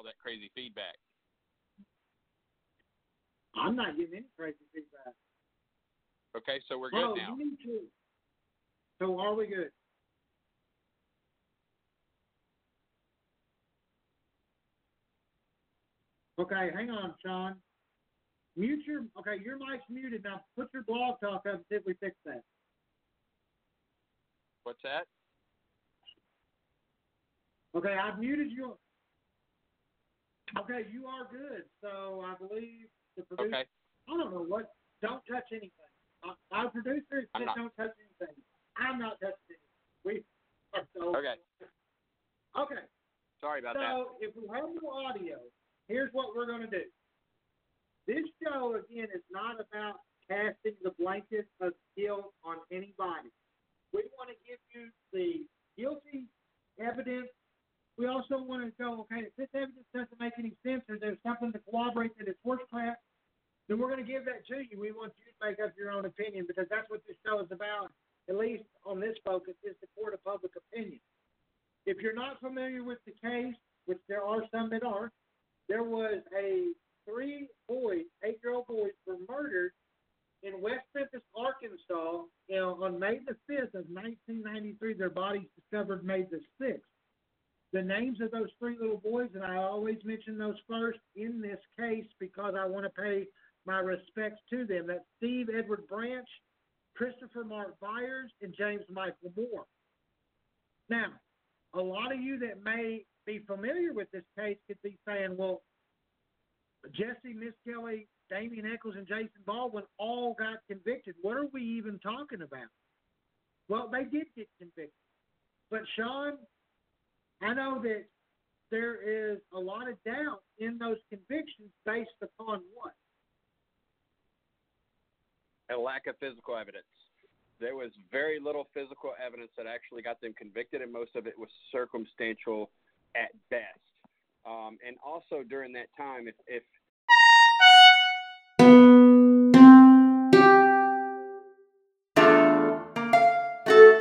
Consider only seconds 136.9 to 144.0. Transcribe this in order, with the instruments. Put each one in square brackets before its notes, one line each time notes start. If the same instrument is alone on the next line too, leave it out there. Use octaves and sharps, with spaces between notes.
[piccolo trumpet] A#5
F#5
[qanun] B3
C4
G4
[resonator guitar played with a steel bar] E2 A3 D4 F4 G#4 E5
A#3
F5
A3 F#4 A4